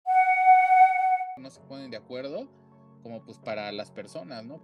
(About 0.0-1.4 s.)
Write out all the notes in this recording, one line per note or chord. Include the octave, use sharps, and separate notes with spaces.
F#5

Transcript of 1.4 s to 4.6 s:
no se ponen de acuerdo, como pues para las personas, ¿no?